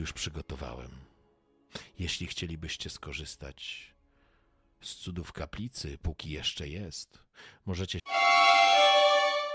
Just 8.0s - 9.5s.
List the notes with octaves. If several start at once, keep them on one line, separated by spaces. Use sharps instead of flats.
F5 G5 C#6 E6
D5